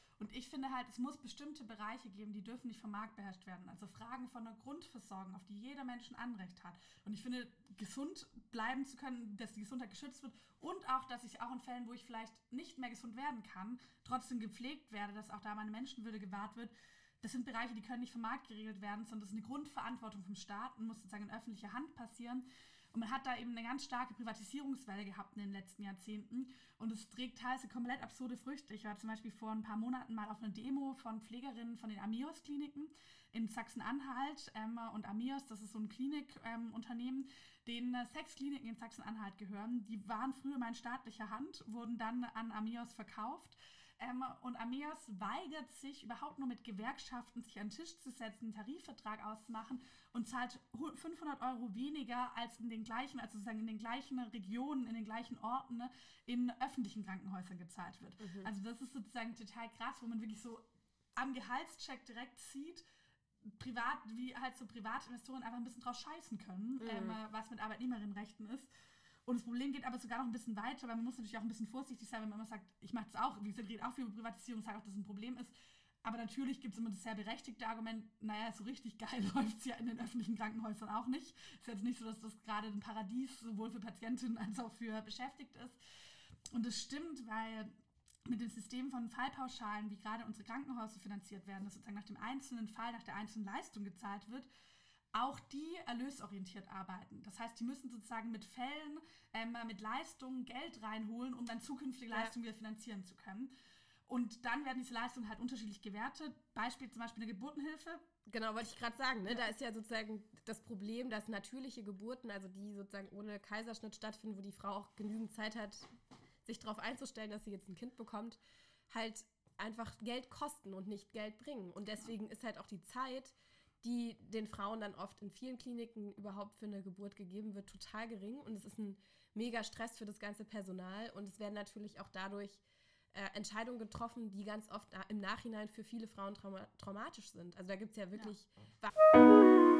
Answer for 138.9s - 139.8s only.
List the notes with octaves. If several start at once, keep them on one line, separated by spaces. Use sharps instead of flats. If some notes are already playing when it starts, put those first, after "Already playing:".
D#5
B3 D#4
G#4
F#4
F4